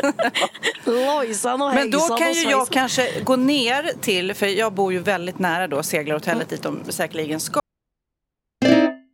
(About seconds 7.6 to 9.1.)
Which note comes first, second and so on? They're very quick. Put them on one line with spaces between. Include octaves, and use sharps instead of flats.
C4 D5 E4 D#4